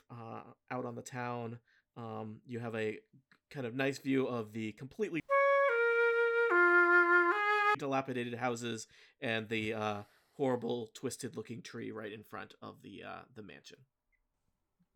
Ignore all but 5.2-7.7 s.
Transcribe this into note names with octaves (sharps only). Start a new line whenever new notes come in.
C#5
A#4
F4
G#4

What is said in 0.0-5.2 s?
uh, out on the town. Um, you have a kind of nice view of the completely